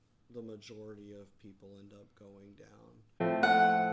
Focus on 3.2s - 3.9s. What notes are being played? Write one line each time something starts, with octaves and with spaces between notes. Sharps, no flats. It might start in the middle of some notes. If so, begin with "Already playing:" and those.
Already playing: A2 F3 A3 C4
F#5